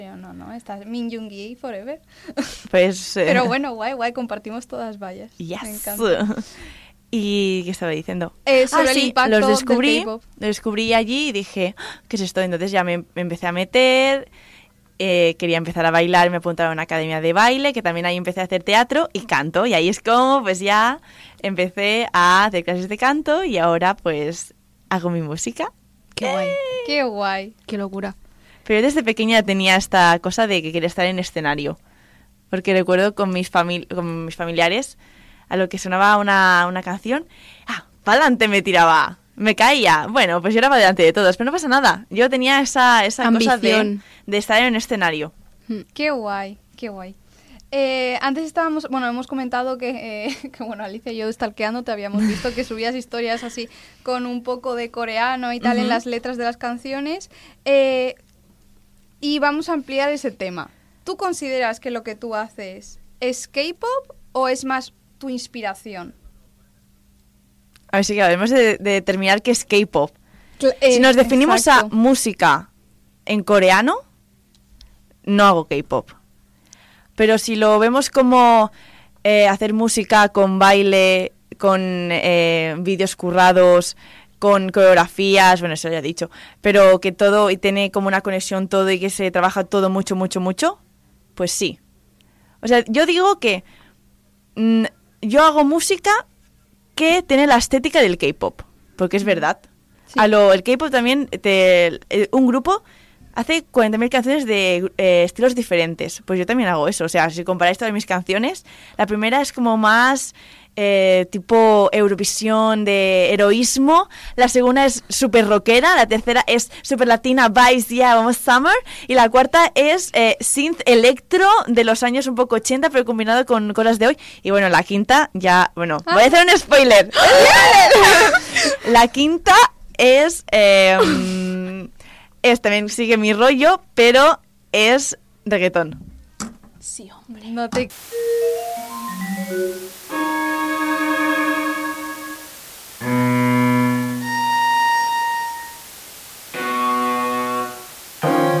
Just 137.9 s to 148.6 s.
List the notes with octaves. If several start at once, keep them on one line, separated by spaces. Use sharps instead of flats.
A#4
A#4
E5
F5
A#3
C6
F#3
G3
C#5
F#4
D#4 C#5
B2
A#5
B2 F#4
D#3 F3 C#4 G5